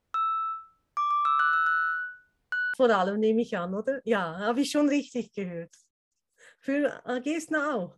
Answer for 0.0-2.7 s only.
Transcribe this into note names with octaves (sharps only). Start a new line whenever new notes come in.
E6
D6
D6
E6
F#6
E6
F#6
F#6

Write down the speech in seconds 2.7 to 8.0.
vor allem nehme ich an, oder? Ja, habe ich schon richtig gehört. Für Gesna auch,